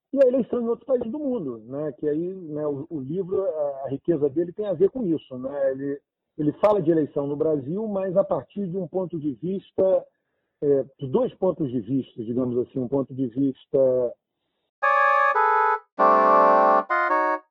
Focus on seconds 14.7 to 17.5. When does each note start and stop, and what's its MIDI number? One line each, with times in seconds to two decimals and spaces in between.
14.83 15.31 73
14.83 15.31 74
14.83 15.31 80
14.83 15.31 87
15.35 15.74 68
15.35 15.74 69
15.35 15.74 71
15.99 16.79 55
15.99 16.79 57
15.99 16.79 60
15.99 16.79 62
16.90 17.08 65
16.90 17.08 75
16.90 17.08 78
16.90 17.08 84
17.10 17.35 63
17.10 17.35 66
17.10 17.35 73